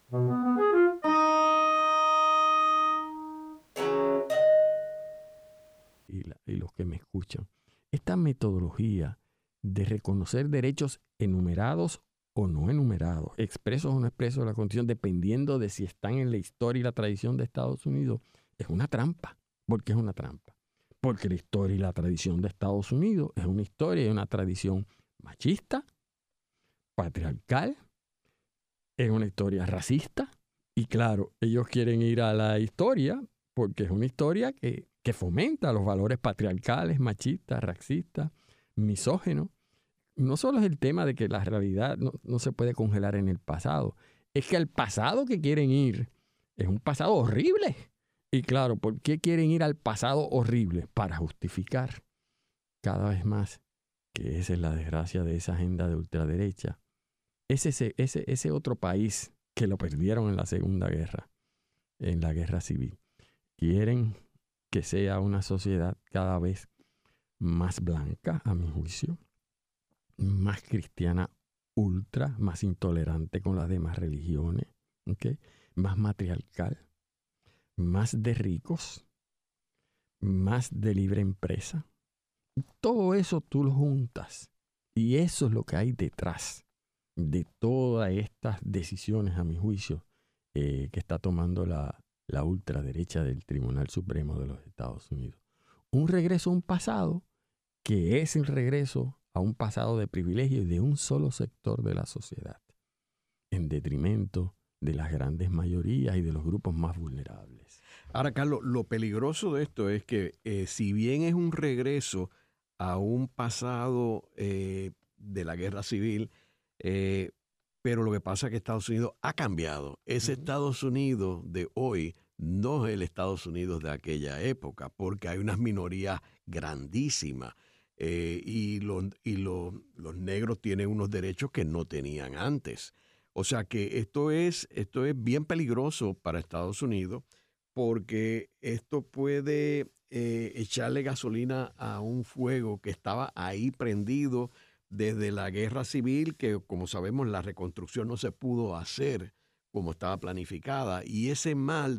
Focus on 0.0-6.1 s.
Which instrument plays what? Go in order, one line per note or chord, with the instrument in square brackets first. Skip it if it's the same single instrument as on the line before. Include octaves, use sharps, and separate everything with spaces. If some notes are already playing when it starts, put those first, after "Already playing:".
[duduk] B2
B3
B3
G#4
F4
[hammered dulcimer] D#4 [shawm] D#5
[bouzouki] C#3 E3 F#3 C#4
D#5 E5 F#5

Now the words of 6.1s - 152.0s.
y los que me escuchan, esta metodología de reconocer derechos enumerados o no enumerados, expresos o no expresos de la Constitución, dependiendo de si están en la historia y la tradición de Estados Unidos, es una trampa. ¿Por qué es una trampa? Porque la historia y la tradición de Estados Unidos es una historia y una tradición machista, patriarcal, es una historia racista. Y claro, ellos quieren ir a la historia porque es una historia que, que fomenta los valores patriarcales, machistas, racistas, misógeno. No solo es el tema de que la realidad no, se puede congelar en el pasado, es que el pasado que quieren ir es un pasado horrible. Y claro, ¿por qué quieren ir al pasado horrible? Para justificar cada vez más que esa es la desgracia de esa agenda de ultraderecha. Es ese, ese, ese otro país que lo perdieron en la Segunda Guerra, en la Guerra Civil. Quieren que sea una sociedad cada vez más blanca, a mi juicio, más cristiana ultra, más intolerante con las demás religiones, más matriarcal, más de ricos, más de libre empresa. Todo eso tú lo juntas y eso es lo que hay detrás de todas estas decisiones, a mi juicio, eh, que está tomando la, la ultraderecha del Tribunal Supremo de los Estados Unidos. Un regreso a un pasado que es el regreso a un pasado de privilegio de un solo sector de la sociedad, en detrimento de las grandes mayorías y de los grupos más vulnerables. Ahora, Carlos, lo peligroso de esto es que eh, si bien es un regreso a un pasado eh, de la guerra civil, eh, pero lo que pasa es que Estados Unidos ha cambiado. Ese Estados Unidos de hoy no es el Estados Unidos de aquella época, porque hay unas minorías grandísimas. Eh, y, y los negros tienen unos derechos que no tenían antes. O sea que esto es, esto es bien peligroso para Estados Unidos porque esto puede eh, echarle gasolina a un fuego que estaba ahí prendido desde la guerra civil, que como sabemos la reconstrucción no se pudo hacer como estaba planificada, y ese mal